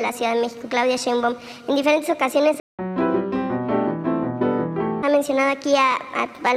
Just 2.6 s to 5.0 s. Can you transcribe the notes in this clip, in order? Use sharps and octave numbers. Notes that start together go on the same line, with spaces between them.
F#3
C4 E4 G4 B4
G3
C4 G4
B2
A3 D4 G4
E3
A3 C4 E4
B2
G3 B3 D4 A4
E3
A3 E4 G4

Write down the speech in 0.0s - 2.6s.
la Ciudad de México, Claudia Sheinbaum. En diferentes ocasiones